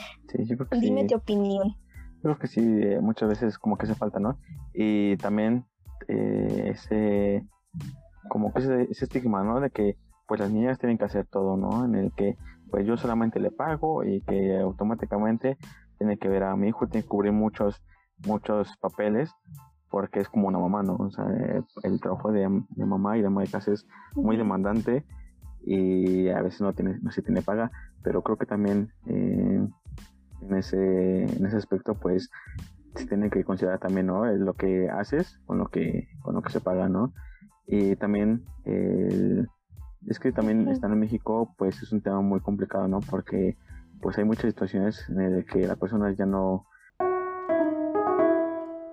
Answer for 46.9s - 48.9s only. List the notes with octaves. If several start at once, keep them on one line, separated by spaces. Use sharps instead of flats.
F#4
E4
D#4
G#4
F#4
E4